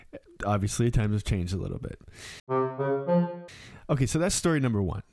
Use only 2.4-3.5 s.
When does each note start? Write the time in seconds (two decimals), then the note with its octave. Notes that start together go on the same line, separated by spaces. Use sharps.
2.50 C3
2.79 C#3
3.07 F3